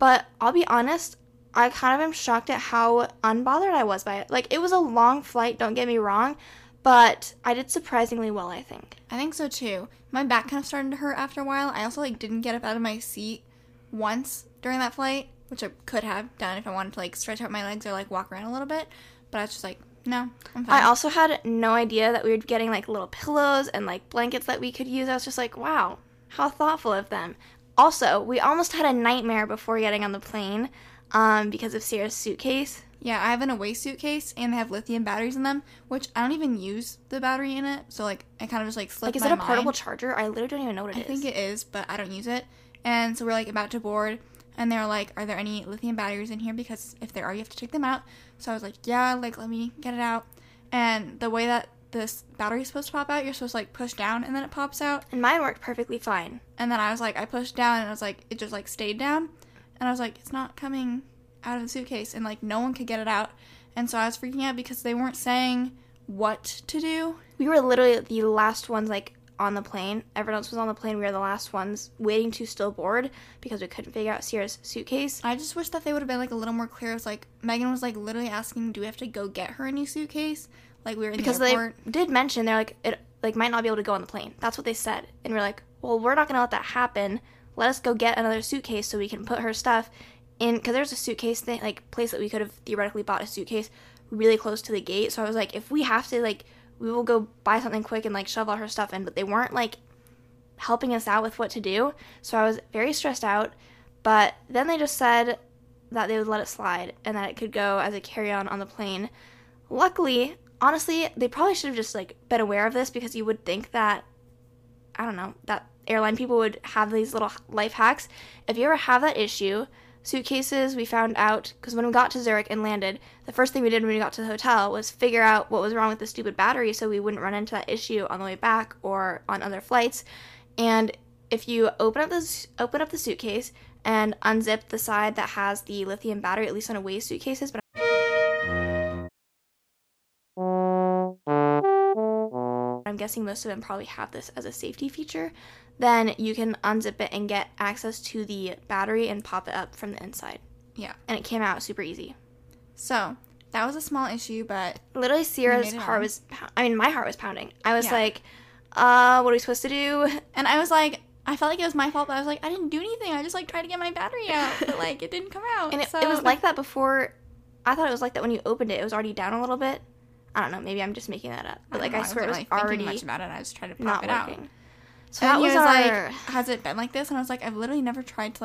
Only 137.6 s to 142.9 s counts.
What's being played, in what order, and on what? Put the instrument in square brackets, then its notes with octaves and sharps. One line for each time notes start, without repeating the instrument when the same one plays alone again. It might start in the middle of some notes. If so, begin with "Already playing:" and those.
[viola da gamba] A#4 [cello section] D#5
[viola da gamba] F2
[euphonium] F#3
D3
G4
A3
B2